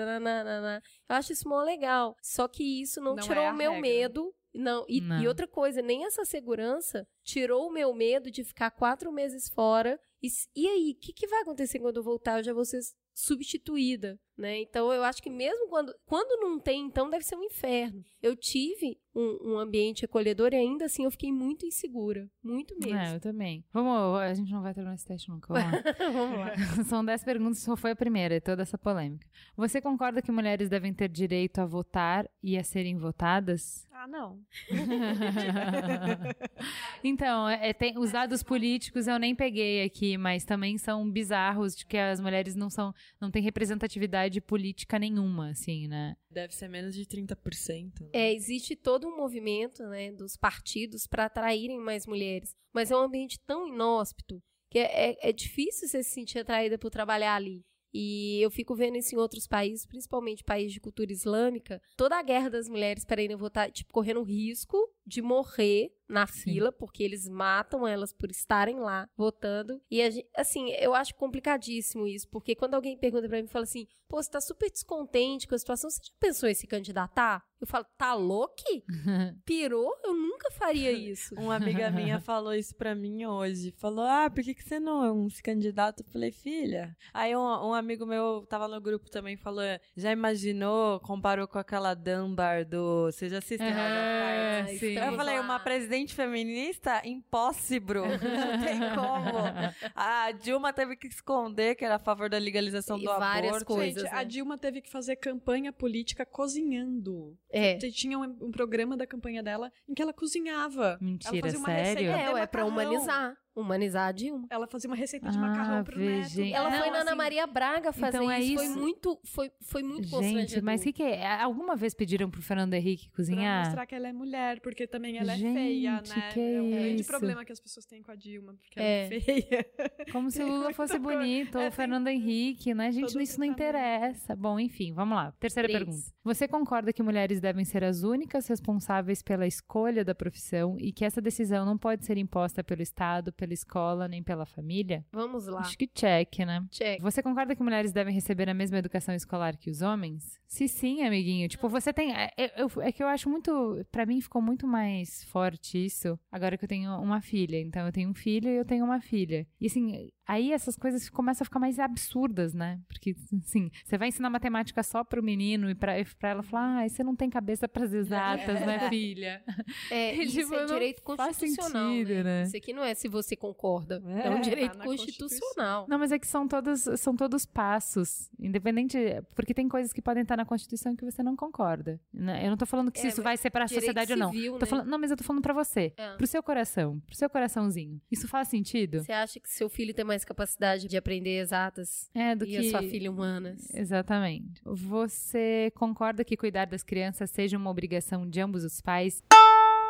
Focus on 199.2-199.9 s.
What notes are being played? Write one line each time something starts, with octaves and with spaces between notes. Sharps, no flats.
A4